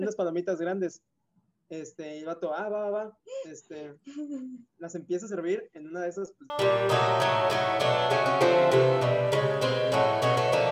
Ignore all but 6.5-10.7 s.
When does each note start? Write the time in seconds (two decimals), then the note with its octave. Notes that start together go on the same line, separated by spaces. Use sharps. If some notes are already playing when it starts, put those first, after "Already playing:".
Already playing: D4
6.59 A#2 G3
6.89 A#2 F#3 A3 D#4
7.20 A2 F#3 A3
7.50 A2 F#3 A3
7.80 B2 F#3 A3 D4
8.10 C#3 F#3 A3 C#4
8.26 C#4
8.41 D3 F3 A3 C4
8.71 C3 E3 A3
9.01 B2 G3
9.32 C#3 F3 G#3
9.61 B2 G#3 C4
9.92 A2 F#3 A3 C#4
10.22 B2 F#3 A3 C#4
10.37 A3
10.52 D3 F3 A3 A#3